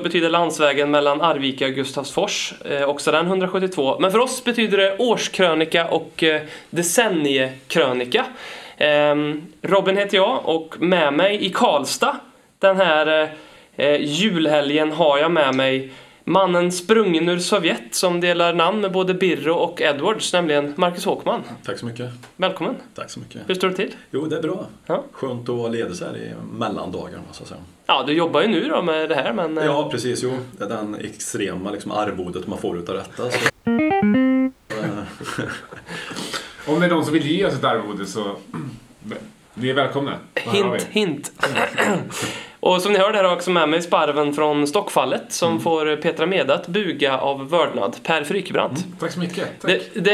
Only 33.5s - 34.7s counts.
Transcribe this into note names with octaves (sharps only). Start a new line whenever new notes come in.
A#3
D#4
G4
G#3
C4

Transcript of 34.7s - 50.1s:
eh, Om det är någon som vill ge oss ett arvode så... Ni är välkomna. Hint, vi. hint. och som ni hörde här har jag också med mig sparven från Stockfallet som Mm. får Petra Meda att buga av vördnad. Per Frykebrant. Tack så mycket. Tack. Det, det